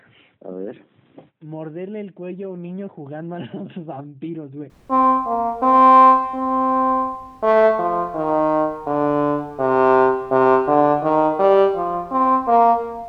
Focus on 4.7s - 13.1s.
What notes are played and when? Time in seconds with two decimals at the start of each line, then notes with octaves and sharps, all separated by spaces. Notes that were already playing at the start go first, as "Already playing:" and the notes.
4.90 C4
5.26 A#3
5.62 C4
6.34 C4
7.43 A3
7.78 F3
8.14 D#3
8.87 D3
9.59 C3
10.31 C3
10.67 D3
11.03 D#3
11.39 G3
11.75 F3
12.11 C4
12.48 A#3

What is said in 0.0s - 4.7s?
A ver. Morderle el cuello a un niño jugando a los vampiros, güey.